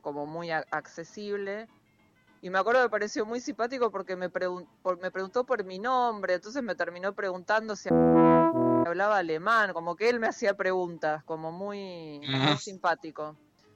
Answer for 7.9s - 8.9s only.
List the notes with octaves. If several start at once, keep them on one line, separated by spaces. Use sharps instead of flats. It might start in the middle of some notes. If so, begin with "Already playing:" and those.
Already playing: E3 B3
E4
B2 E4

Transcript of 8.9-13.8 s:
hablaba alemán, como que él me hacía preguntas, como muy, simpático.